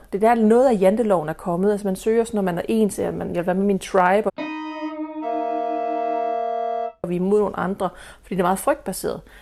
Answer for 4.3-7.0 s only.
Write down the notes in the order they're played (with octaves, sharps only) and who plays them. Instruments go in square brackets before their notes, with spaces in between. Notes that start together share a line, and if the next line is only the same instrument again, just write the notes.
[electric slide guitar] D#4 [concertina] D#5 A#5 B5
[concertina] A#3 E5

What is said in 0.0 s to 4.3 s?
Det er der noget af janteloven er kommet. Altså man søger, når man er ens, at man, jeg vil være med min tribe,